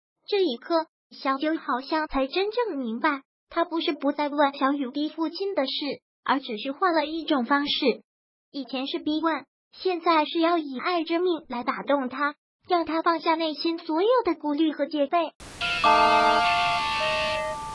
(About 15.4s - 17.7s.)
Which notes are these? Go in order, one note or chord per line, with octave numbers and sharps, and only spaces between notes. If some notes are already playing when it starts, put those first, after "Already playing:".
E3 F5
A3 A#3 D#4 F5 A5 D6
A3 D4 C#6
D#5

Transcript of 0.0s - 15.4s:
这一刻，小九好像才真正明白，他不是不再问小雨滴父亲的事，而只是换了一种方式。以前是逼问，现在是要以爱之命来打动他，让他放下内心所有的顾虑和戒备。